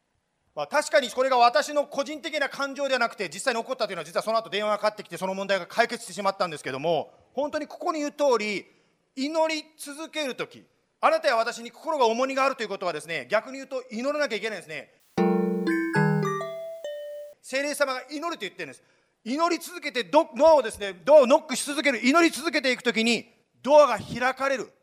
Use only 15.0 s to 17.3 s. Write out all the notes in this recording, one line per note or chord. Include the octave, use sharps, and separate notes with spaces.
F#3 G#3 F4 A4 A#4 G5
E4 G6 A6 C#7
D#3 G3 G#4 A5 F#6 G#6
G4 D6 A#6
E5
D5